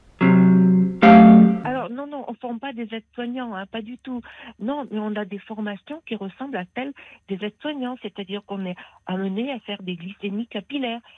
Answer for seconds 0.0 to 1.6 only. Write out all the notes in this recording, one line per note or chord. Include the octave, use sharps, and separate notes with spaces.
C3 F#3
F#2 A3 G4 F5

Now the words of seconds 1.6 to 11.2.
Alors non, non, on forme pas des aides-soignants, hein, pas du tout. Non, mais on a des formations qui ressemblent à celles des aides-soignants, c'est-à-dire qu'on est amené à faire des glycémies capillaires.